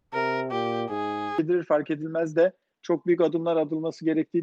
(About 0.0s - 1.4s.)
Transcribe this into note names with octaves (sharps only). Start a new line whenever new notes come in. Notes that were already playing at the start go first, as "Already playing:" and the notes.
C3 A#4
A#2 G4
G#2 G#4